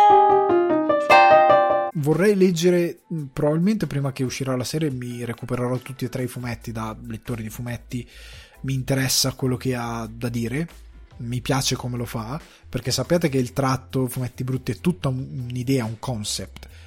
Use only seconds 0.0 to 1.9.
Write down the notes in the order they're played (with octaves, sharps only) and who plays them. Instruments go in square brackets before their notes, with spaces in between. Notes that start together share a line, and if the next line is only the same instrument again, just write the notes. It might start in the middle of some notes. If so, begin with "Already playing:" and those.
Already playing: [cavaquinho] G#4 D#5 G#5
[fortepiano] G4
G4
F4
D#4
D5
[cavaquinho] F4 C5 G5 A#5 [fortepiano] D5
[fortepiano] D#5
D5
D5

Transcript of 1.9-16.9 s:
Vorrei leggere, mm, probabilmente prima che uscirà la serie mi recupererò tutti e tre i fumetti da lettore di fumetti. Mi interessa quello che ha da dire, mi piace come lo fa, perché sappiate che il tratto Fumetti Brutti è tutta un'idea, un concept.